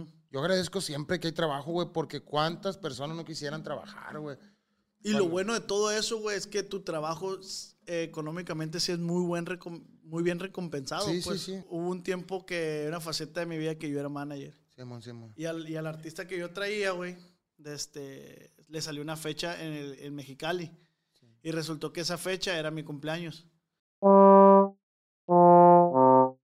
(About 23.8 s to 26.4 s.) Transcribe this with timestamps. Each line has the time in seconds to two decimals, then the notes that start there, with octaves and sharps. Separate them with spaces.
24.04 G3
25.30 F3
25.93 C3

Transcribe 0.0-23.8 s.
Yo agradezco siempre que hay trabajo, güey, porque cuántas personas no quisieran trabajar, güey. Y lo bueno de todo eso, güey, es que tu trabajo eh, económicamente sí es muy, buen muy bien recompensado. Sí, sí, pues. sí. Hubo un tiempo que una faceta de mi vida que yo era manager. Simón, Simón. Y al, y al artista que yo traía, güey, este, le salió una fecha en, el, en Mexicali. Y resultó que esa fecha era mi cumpleaños.